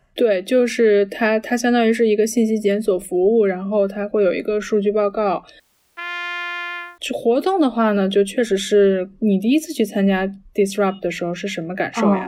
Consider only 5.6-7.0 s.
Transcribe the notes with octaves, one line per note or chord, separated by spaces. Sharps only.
F4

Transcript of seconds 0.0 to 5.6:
对，就是它，它相当于是一个信息检索服务，然后它会有一个数据报告。